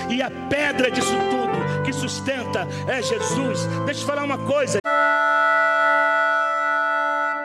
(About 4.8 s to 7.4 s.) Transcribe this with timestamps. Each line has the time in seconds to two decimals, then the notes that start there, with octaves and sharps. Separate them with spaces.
4.85 D4 E5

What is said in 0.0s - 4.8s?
e a pedra disso tudo que sustenta é Jesus. Deixa eu te falar uma coisa,